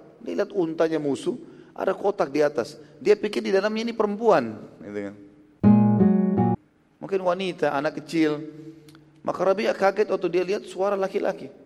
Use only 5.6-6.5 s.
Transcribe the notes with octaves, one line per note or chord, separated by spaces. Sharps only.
A#2 G#3 G#4
F#3 G#3 F#4
A#2 F#3 F#4